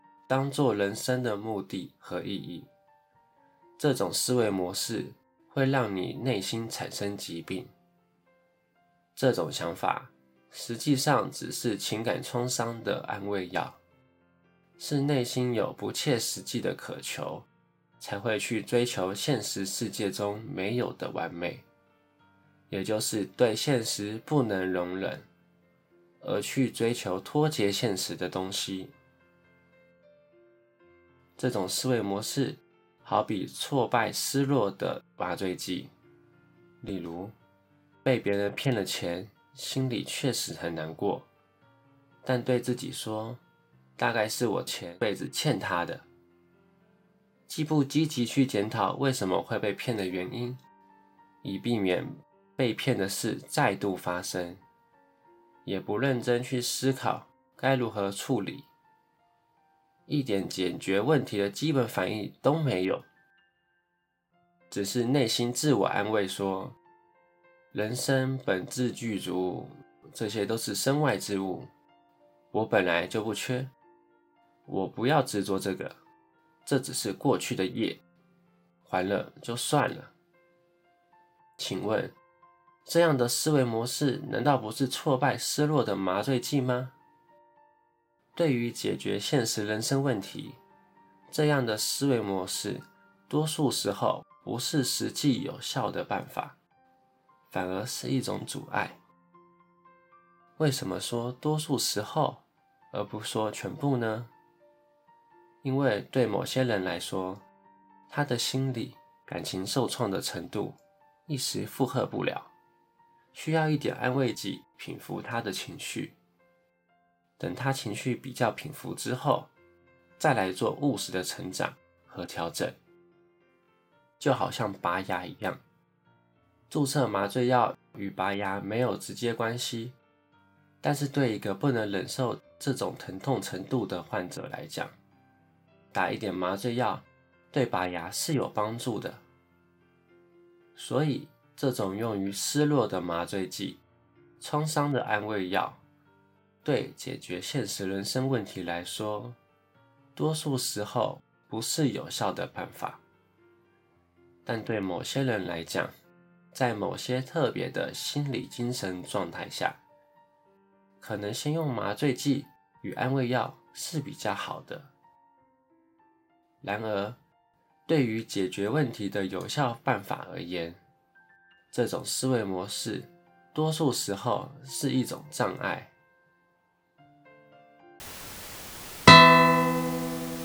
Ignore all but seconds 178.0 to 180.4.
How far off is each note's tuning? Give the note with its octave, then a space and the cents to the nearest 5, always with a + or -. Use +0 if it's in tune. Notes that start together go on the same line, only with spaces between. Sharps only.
E3 +0 B3 +40 E5 +0